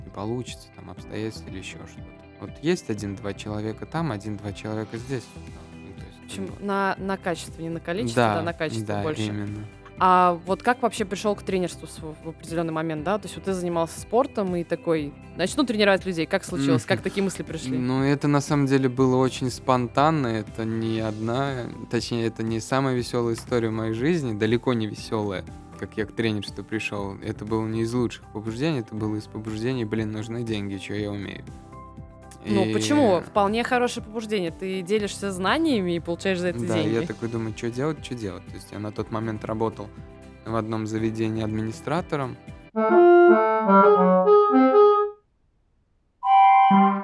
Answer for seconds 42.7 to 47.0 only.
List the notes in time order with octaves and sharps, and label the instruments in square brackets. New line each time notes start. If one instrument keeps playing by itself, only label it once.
[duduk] A3
F4
A3
G3
G#4
F#3
G#4
C4
G#4
[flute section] G5 B5 C6
[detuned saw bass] G3